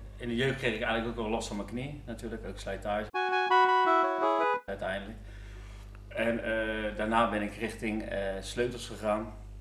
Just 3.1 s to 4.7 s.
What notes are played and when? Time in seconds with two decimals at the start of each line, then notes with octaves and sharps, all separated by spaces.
3.14 F#4 G#5
3.32 G#5
3.50 F#4 B5
3.68 B5
3.86 E4 E5
4.03 C#5
4.22 G#4 C#5
4.40 B4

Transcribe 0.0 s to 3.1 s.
in de jeugd kreeg ik eigenlijk ook wel last van mijn knie, natuurlijk, ook slijtage